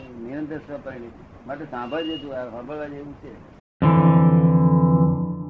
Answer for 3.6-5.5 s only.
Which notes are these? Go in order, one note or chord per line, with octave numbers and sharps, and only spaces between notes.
F2 D3 E3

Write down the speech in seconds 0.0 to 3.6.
નિરંતર સ્વપરિણીતિ માટે સાંભળજે તું સાંભળવા જેવું છે.